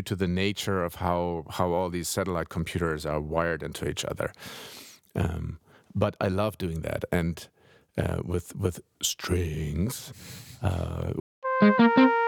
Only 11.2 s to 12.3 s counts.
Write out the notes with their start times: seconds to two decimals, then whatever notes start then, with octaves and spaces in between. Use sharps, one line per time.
11.45 C5
11.62 G#3
11.79 A#3 A#4
11.97 C4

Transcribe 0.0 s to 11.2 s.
to the nature of how how all these satellite computers are wired into each other. Um, but I love doing that, and uh, with with strings, uh,